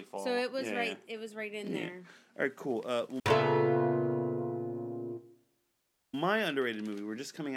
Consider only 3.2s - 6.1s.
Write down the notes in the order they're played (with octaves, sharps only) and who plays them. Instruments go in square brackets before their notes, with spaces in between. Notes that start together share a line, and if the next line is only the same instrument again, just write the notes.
[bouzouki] A#2 F4 E5 [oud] C#3 B3 A4